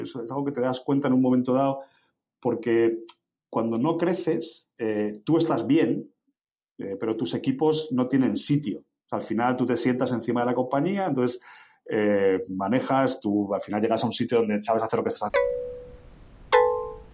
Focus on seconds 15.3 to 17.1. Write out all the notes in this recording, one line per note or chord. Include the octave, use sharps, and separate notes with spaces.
B4 C#5
A4 B4 G#5 A5 C6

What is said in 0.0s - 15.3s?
eso es algo que te das cuenta en un momento dado, porque cuando no creces, eh, tú estás bien, eh, pero tus equipos no tienen sitio. Al final tú te sientas encima de la compañía, entonces eh, manejas, tú al final llegas a un sitio donde sabes hacer lo que estás